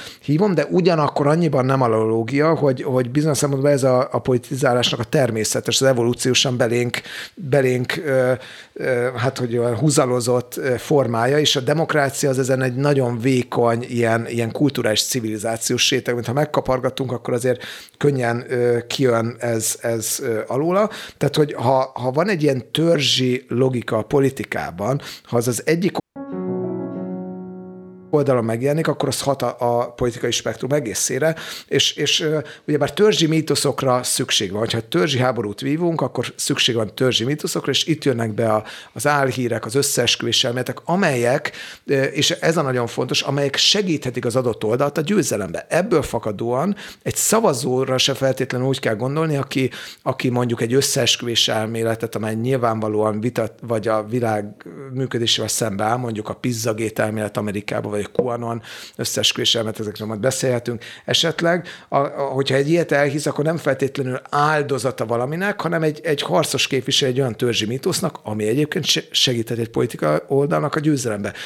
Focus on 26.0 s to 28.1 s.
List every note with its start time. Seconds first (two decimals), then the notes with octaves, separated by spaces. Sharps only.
26.16 C#4
26.32 F#3
26.48 B2
26.63 E4
26.79 C#4
26.95 F#3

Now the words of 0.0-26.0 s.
hívom, de ugyanakkor annyiban nem analógia, hogy, hogy bizonyos szempontból ez a, a politizálásnak a természetes, az evolúciósan belénk, belénk ö, hát hogy húzalozott formája, és a demokrácia az ezen egy nagyon vékony, ilyen, ilyen kulturális civilizációs réteg, mint ha megkapargatunk, akkor azért könnyen kijön ez, ez alóla. Tehát, hogy ha, ha van egy ilyen törzsi logika a politikában, ha az az egyik